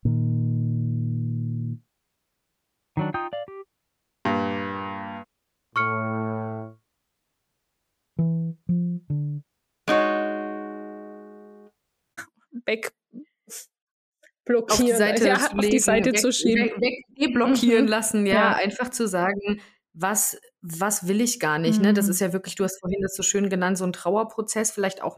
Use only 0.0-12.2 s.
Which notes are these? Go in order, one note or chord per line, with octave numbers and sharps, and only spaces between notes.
A#2 D#3
D#3 F#3 D4
D#4 F4 G5 D#6 G6
D5 F5
G4
G2 A#2
A2 C#6 F6 C#7
E3
F3
D3
G#3 D#4 F#4 C#5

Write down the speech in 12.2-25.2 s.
weg blockieren, auf die Seite, ja, auf die Seite weg, zu schieben. Weg, weg deblockieren mhm. lassen, ja, ja, einfach zu sagen, was, was will ich gar nicht, mhm. ne? Das mhm. ist ja wirklich, du hast vorhin das so schön genannt, so ein Trauerprozess vielleicht auch